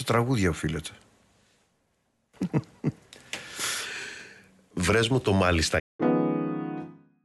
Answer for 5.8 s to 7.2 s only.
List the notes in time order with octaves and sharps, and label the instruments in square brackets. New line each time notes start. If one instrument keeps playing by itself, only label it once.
[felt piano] D#3 F3 G#3 B3 C#4